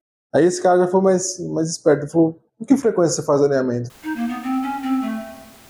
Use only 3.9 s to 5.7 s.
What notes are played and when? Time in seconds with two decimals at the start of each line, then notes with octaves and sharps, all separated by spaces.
4.04 D#4
4.16 A#3
4.29 B3
4.43 C4
4.63 C#4
4.83 C4
5.02 A3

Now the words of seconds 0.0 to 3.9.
Aí esse cara já foi mais, mais esperto. Ele falou, com que frequência você faz alinhamento?